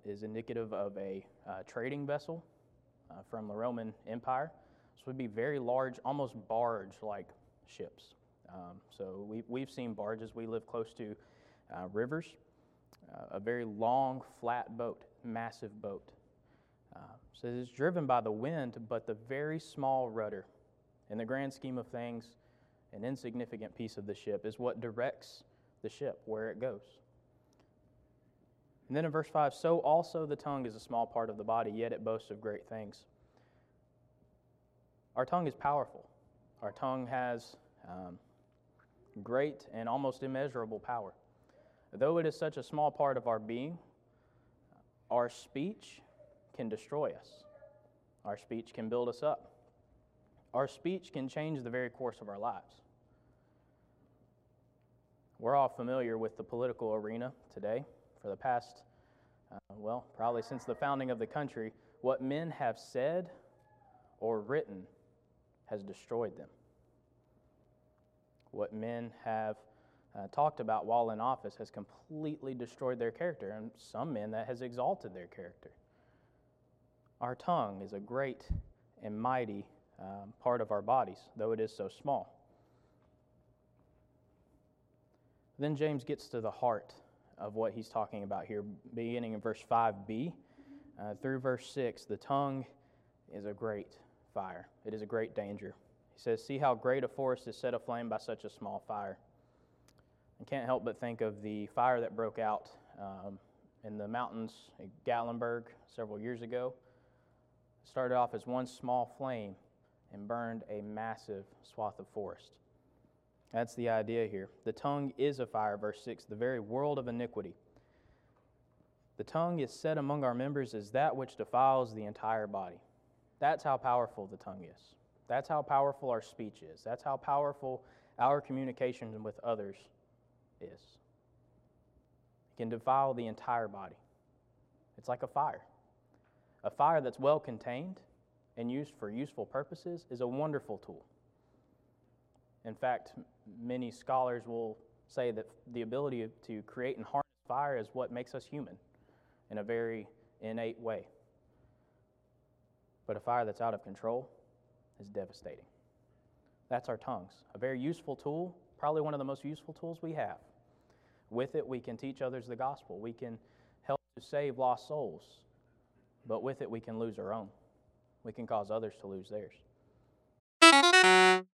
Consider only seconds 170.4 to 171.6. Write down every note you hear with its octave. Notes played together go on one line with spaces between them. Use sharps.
E4
C#4
F4
F#4
F#3